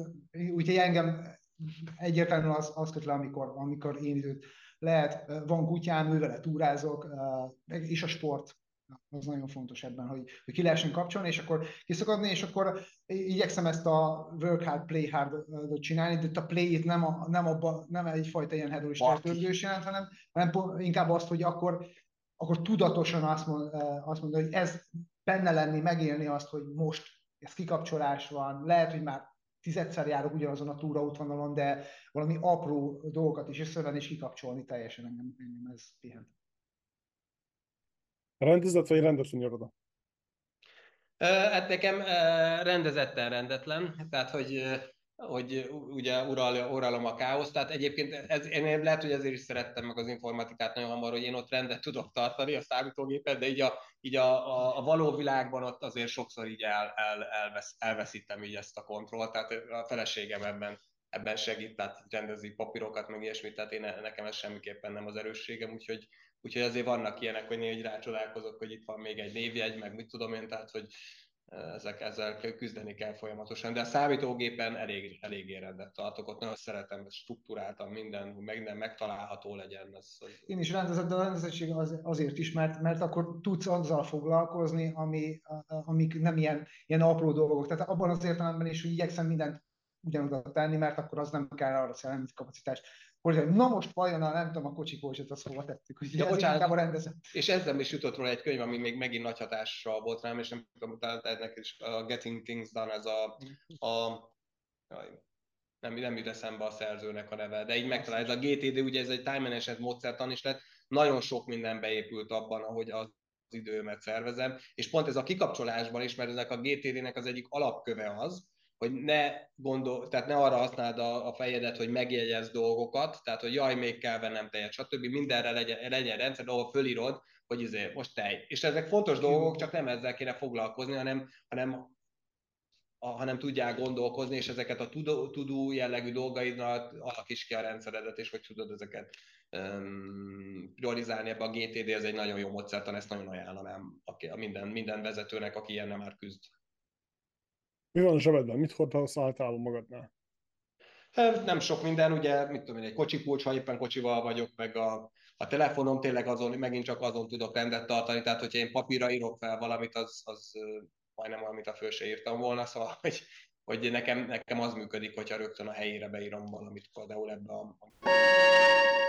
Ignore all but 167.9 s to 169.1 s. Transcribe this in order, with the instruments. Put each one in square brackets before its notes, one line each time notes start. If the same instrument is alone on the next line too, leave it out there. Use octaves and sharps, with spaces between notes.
[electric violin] C#5 A#5